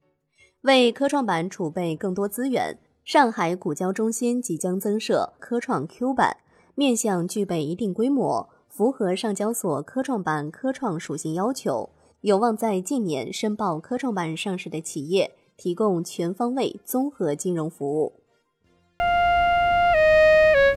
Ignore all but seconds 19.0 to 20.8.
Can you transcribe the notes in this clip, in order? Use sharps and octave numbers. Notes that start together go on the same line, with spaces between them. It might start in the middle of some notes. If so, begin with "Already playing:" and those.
Already playing: F5
D#5
C#5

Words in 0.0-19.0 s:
为科创板储备更多资源，上海股交中心即将增设科创 Q 板，面向具备一定规模、符合上交所科创板科创属性要求。有望在近年申报科创板上市的企业提供全方位综合金融服务。